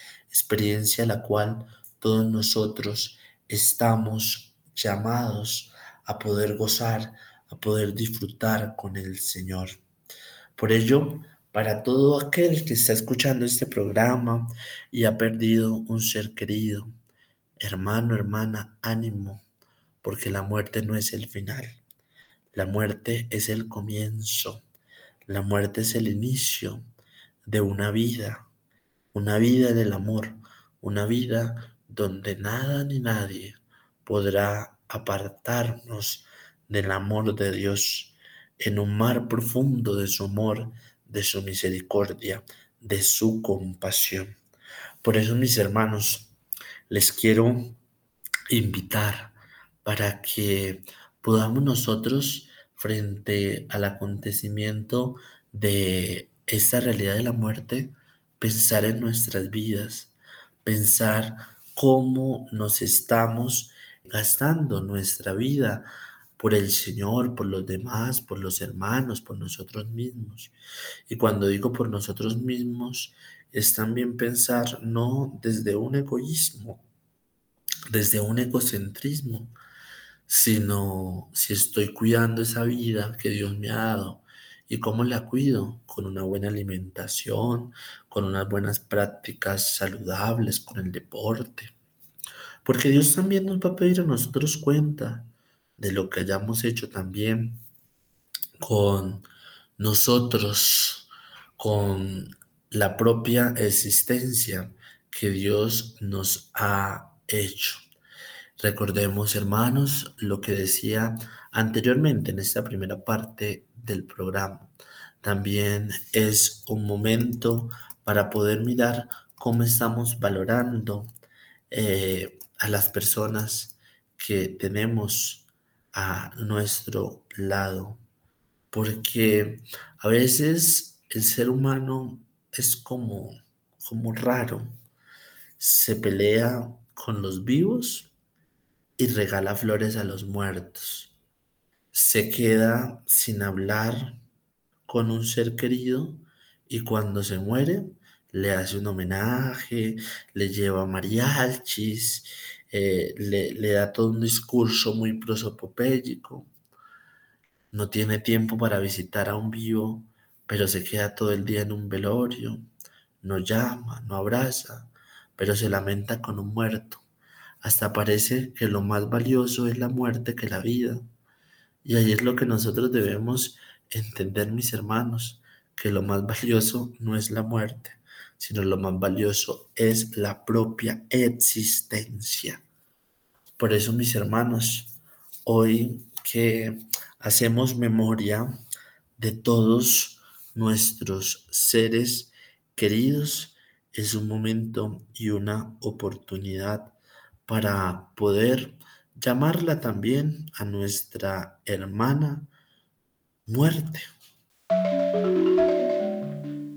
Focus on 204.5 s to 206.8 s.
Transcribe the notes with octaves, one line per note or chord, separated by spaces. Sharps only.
F#3 E5
D5
C#4
D5
F#3 G#4
F#4
C#4 E4
F#4
D4 E5
D5
B3 C#5
D5
G#3
D3
D4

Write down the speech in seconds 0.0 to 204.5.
experiencia la cual todos nosotros estamos llamados a poder gozar, a poder disfrutar con el Señor. Por ello, para todo aquel que está escuchando este programa y ha perdido un ser querido, hermano, hermana, ánimo, porque la muerte no es el final. La muerte es el comienzo. La muerte es el inicio de una vida, una vida del amor, una vida donde nada ni nadie podrá apartarnos del amor de Dios en un mar profundo de su amor de su misericordia, de su compasión. Por eso, mis hermanos, les quiero invitar para que podamos nosotros, frente al acontecimiento de esta realidad de la muerte, pensar en nuestras vidas, pensar cómo nos estamos gastando nuestra vida por el Señor, por los demás, por los hermanos, por nosotros mismos. Y cuando digo por nosotros mismos, es también pensar no desde un egoísmo, desde un egocentrismo, sino si estoy cuidando esa vida que Dios me ha dado. ¿Y cómo la cuido? Con una buena alimentación, con unas buenas prácticas saludables, con el deporte. Porque Dios también nos va a pedir a nosotros cuenta de lo que hayamos hecho también con nosotros, con la propia existencia que Dios nos ha hecho. Recordemos, hermanos, lo que decía anteriormente en esta primera parte del programa. También es un momento para poder mirar cómo estamos valorando eh, a las personas que tenemos a nuestro lado, porque a veces el ser humano es como, como raro, se pelea con los vivos y regala flores a los muertos, se queda sin hablar con un ser querido y cuando se muere le hace un homenaje, le lleva mariachis eh, le, da todo un discurso muy prosopopéyico, no tiene tiempo para visitar a un vivo, pero se queda todo el día en un velorio, no llama, no abraza, pero se lamenta con un muerto. Hasta parece que lo más valioso es la muerte que la vida. Y ahí es lo que nosotros debemos entender, mis hermanos, que lo más valioso no es la muerte, sino lo más valioso es la propia existencia. Por eso, mis hermanos, hoy que hacemos memoria de todos nuestros seres queridos, es un momento y una oportunidad para poder llamarla también a nuestra hermana muerte,